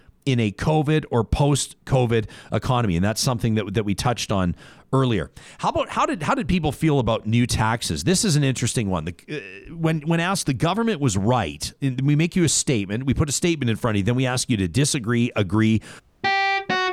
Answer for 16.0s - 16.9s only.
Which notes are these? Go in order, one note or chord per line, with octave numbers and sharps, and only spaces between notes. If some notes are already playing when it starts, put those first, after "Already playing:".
G4
F#4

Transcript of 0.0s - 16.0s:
in a COVID or post COVID economy. And that's something that, that we touched on earlier. How about how did how did people feel about new taxes? This is an interesting one. The, uh, when when asked, the government was right. We make you a statement. We put a statement in front of you. Then we ask you to disagree, agree,